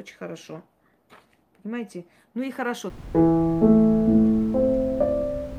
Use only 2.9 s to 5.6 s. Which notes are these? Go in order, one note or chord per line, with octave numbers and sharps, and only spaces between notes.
E3
A3
A2
C4
D5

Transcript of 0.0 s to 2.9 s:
очень хорошо. Понимаете? Ну и хорошо,